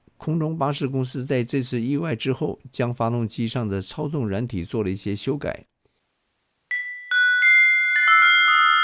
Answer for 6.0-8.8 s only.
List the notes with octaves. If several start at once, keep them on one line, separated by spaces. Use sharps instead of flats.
B6
F#6
C7
A6
E6
F6
D#6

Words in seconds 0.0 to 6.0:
空中巴士公司在这次意外之后，将发动机上的操纵软体做了一些修改。